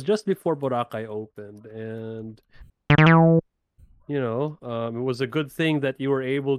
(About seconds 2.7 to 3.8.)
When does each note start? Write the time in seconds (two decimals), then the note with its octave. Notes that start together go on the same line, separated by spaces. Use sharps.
2.90 D3
2.98 D#3
3.06 E3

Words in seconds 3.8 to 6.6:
you know, um, it was a good thing that you were able